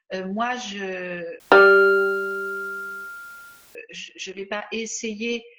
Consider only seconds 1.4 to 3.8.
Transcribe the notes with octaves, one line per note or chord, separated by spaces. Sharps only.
G3 F6